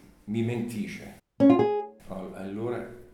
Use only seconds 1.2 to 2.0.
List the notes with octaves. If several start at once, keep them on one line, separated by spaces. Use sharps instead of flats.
C#4
F4
G#4